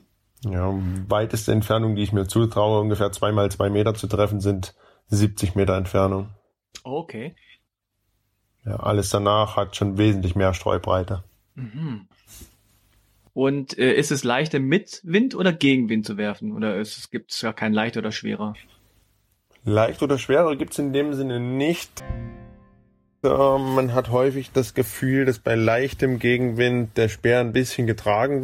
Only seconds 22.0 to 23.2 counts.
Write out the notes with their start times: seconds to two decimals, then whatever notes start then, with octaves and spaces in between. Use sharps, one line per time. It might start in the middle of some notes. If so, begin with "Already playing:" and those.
Already playing: C3 G3 C4 F4
22.09 A#2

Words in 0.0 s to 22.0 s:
Ja, weiteste Entfernung, die ich mir zutraue, ungefähr zweimal zwei Meter zu treffen, sind 70 Meter Entfernung. Okay. Ja, alles danach hat schon wesentlich mehr Streubreite. Mhm. Und äh, ist es leichter mit Wind oder gegen Wind zu werfen? Oder gibt es ja kein leichter oder schwerer? Leicht oder schwerer gibt's in dem Sinne nicht.